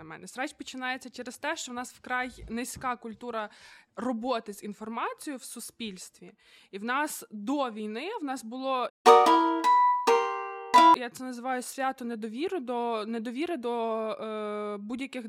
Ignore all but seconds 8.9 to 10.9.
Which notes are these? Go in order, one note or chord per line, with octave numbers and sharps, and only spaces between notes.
F#4 A#4 D5 D#6
E4 A#4
B5
G4 A#4 C6
E4 F5 B5